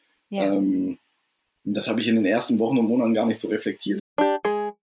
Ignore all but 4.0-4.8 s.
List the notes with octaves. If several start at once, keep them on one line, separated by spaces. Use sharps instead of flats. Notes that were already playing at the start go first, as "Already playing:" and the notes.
D4 G4
G#3 G#4